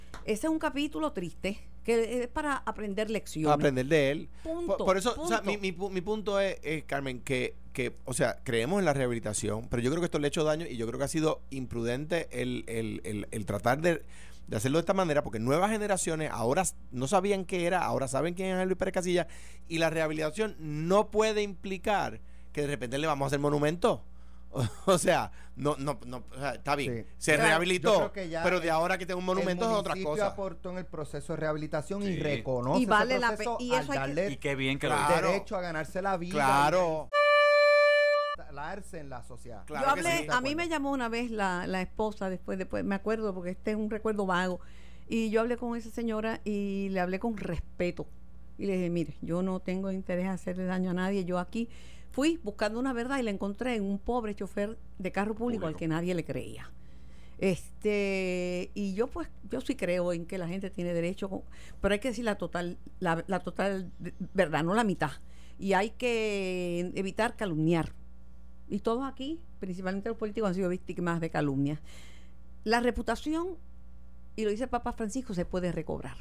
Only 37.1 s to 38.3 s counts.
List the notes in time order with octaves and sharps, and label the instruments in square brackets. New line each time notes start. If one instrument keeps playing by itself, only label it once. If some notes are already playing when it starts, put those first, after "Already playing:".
[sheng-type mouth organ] D5